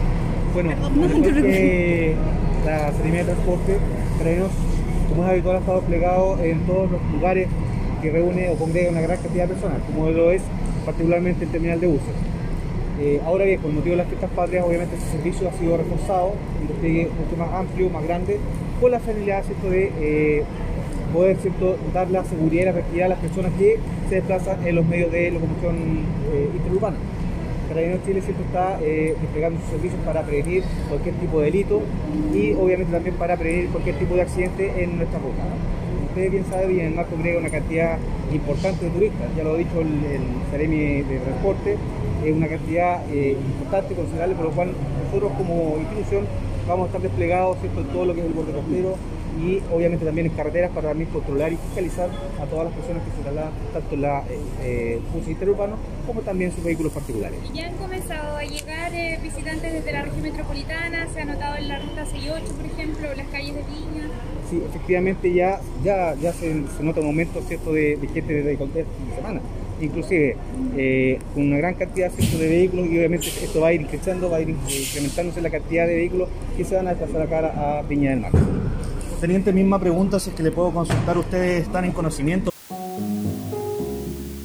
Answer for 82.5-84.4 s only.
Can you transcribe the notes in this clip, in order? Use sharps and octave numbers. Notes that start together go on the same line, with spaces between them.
F#3 F#4
G#2
G#1
B2 G#4
C#2
C#2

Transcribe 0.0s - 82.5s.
bueno, que la Secretaría de Transporte, Carabineros, como es habitual, ha estado desplegado en todos los lugares que reúne o congrega una gran cantidad de personas, como lo es particularmente el terminal de buses. Eh, ahora bien, con motivo de las fiestas patrias, obviamente ese servicio ha sido reforzado, un despliegue mucho más amplio, más grande, con la finalidad ¿cierto? de eh, poder ¿cierto? dar la seguridad y la tranquilidad a las personas que se desplazan en los medios de locomoción eh, interurbana. Carabineros Chile siempre está eh, desplegando sus servicios para prevenir cualquier tipo de delito y obviamente también para prevenir cualquier tipo de accidente en nuestra ruta. Ustedes bien del Mar congrega una cantidad importante de turistas, ya lo ha dicho el, el Ceremi de Transporte, es una cantidad eh, importante, considerable, por lo cual nosotros como institución vamos a estar desplegados en todo lo que es el borde costero y obviamente también en carreteras para también controlar y fiscalizar a todas las personas que se trasladan tanto en la eh, bus interurbano como también sus vehículos particulares. Ya han comenzado a llegar eh, visitantes desde la región metropolitana, se ha notado en la ruta 68, por ejemplo, las calles de Viña. Sí, efectivamente ya, ya, ya se, nota un aumento ¿cierto? De, gente de, de, de semana inclusive eh, con una gran cantidad de vehículos y obviamente esto va a ir creciendo, va a ir incrementándose la cantidad de vehículos que se van a desplazar acá a Piña del Mar. Teniente, misma pregunta, si es que le puedo consultar, ¿ustedes están en conocimiento